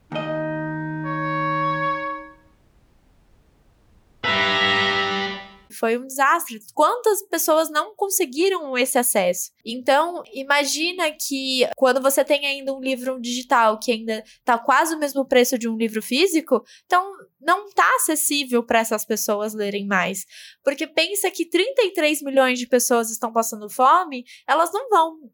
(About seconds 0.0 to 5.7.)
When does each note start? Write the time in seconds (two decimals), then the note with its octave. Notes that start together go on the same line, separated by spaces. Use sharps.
0.12 D#2 D#4 D#5
1.05 C#5
4.24 G3 B4 E5 A#5